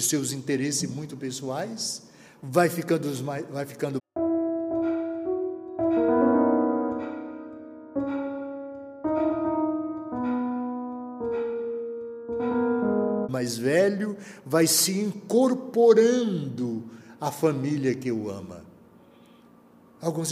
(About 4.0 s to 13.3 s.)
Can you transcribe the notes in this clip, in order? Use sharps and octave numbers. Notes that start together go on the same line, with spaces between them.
E4
E4
F#4
E4
A#3
B3
C#4
D#4
C#4
D#4
E4
D#4
D#4
B3
A#3
A#3
B3
A#3
G#3